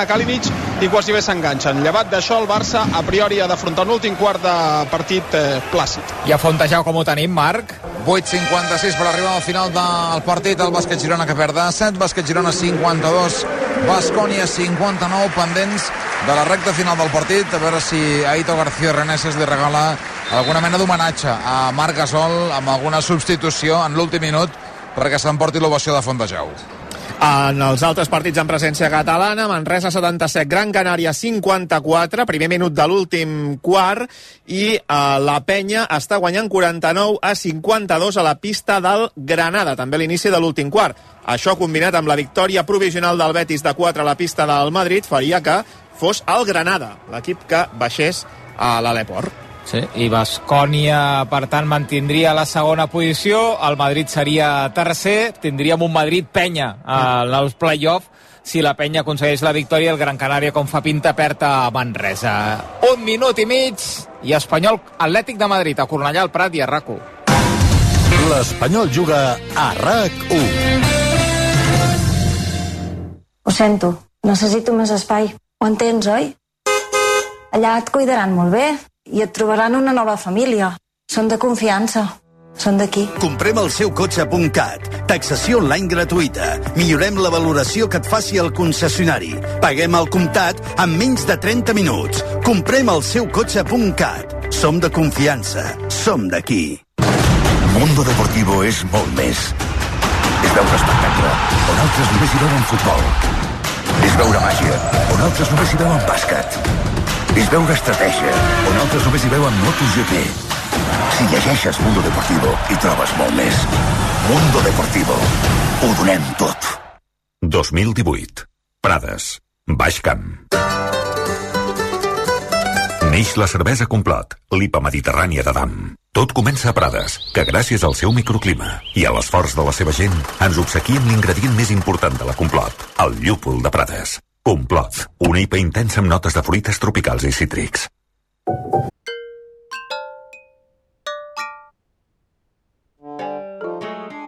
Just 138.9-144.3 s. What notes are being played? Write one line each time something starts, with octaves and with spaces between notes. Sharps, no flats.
A#4 G6 C7
C6 G6 E7 F7
C5 D5 A5 F6
D#7
D5 D6 F#6 A#6
A5 D6 F6 A#6 D7 D#7
D3
G3 C5 G#5
F3 D#4 F4 A4
F#3 G#3 A3 G#4
G#3 D4 G#5